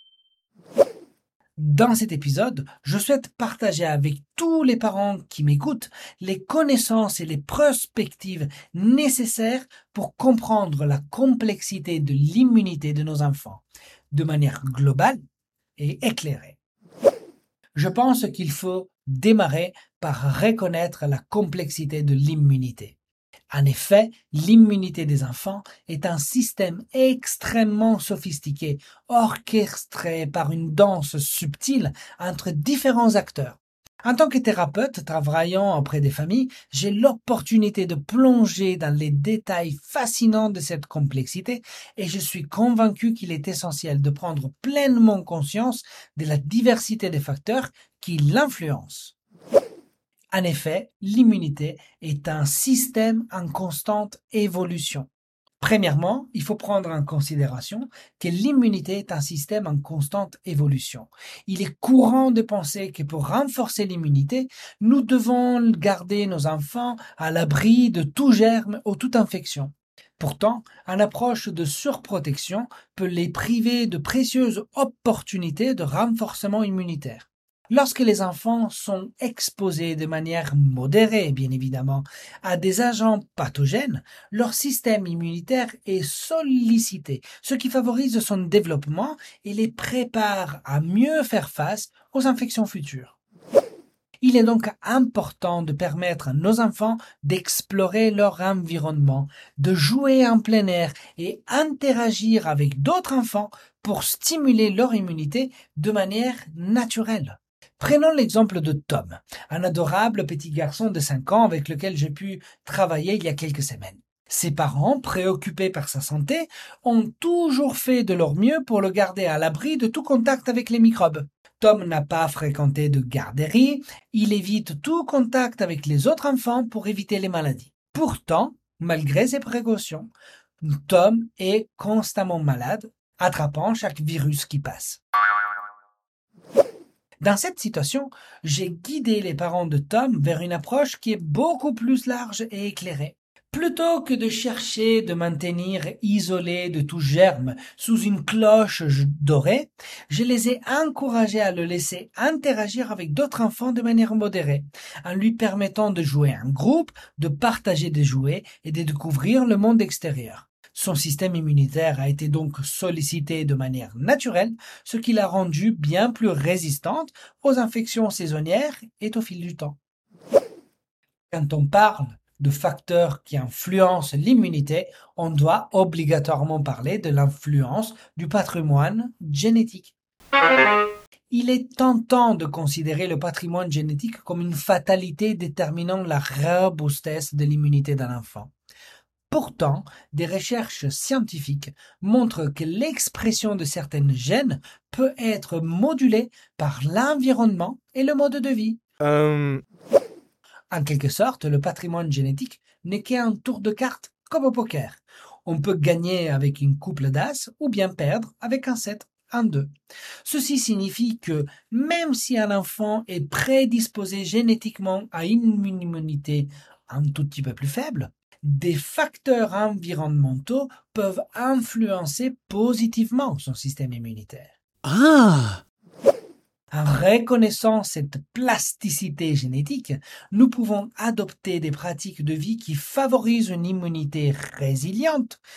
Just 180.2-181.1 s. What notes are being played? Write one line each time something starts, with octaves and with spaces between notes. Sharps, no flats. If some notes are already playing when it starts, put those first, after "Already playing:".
C#4
E3
C4
C3
G#3